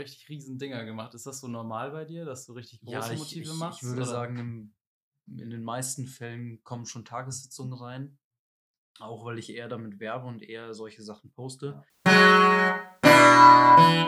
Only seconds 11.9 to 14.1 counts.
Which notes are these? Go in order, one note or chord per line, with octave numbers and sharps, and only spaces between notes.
F#3 G#3
B2 D4 E4
E3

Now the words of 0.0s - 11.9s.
richtig riesen Dinger gemacht. Ist das so normal bei dir, dass du richtig große ja, ich, Motive ich, machst? ich würde oder? sagen, im, in den meisten Fällen kommen schon Tagessitzungen rein. Auch weil ich eher damit werbe und eher solche Sachen poste.